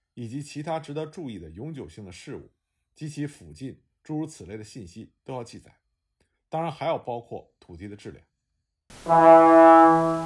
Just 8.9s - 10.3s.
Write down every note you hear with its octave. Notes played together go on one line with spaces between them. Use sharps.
E3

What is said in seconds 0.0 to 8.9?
以及其他值得注意的永久性的事物及其附近诸如此类的信息都要记载。当然，还要包括土地的质量。